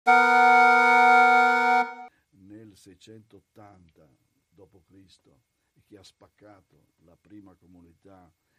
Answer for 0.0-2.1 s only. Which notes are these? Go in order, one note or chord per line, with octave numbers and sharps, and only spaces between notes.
B3 A#4 F#5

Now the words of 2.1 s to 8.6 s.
nel 680 d.C. e che ha spaccato la prima comunità